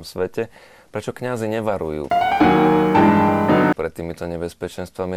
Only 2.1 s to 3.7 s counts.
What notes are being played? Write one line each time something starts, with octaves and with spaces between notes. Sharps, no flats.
F5
F#5
G5
D#2 D#3 F#3 A#3 F#5 G#5
G2 E3 G#3 G5 A5
D3 F#3 B3 D#4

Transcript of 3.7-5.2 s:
pred týmito nebezpečenstvami